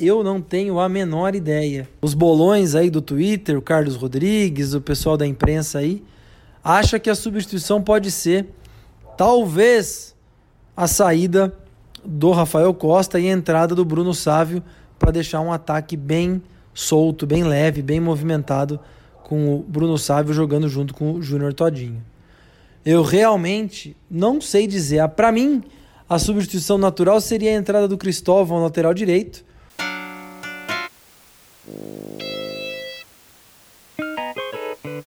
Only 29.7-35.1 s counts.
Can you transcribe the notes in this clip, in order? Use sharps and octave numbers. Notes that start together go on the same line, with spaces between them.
F#3 D4 F5 F#5
D4
F4 F#4 E5 F5
G#1
C5 E5
D#4 F6
B3 D#5 G#5 A#5
G#4 C5 C#6
D#4 G#4 A4 B4 C#5
D3 B4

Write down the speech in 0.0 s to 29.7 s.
Eu não tenho a menor ideia. Os bolões aí do Twitter, o Carlos Rodrigues, o pessoal da imprensa aí, acha que a substituição pode ser talvez a saída do Rafael Costa e a entrada do Bruno Sávio para deixar um ataque bem solto, bem leve, bem movimentado, com o Bruno Sávio jogando junto com o Júnior Todinho. Eu realmente não sei dizer. Ah, Para mim, a substituição natural seria a entrada do Cristóvão, lateral direito,